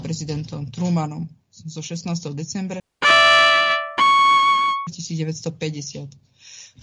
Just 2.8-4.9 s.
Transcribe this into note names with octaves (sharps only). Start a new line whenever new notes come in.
D5 E5
C#6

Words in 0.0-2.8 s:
prezidentom Trumanom zo 16. decembra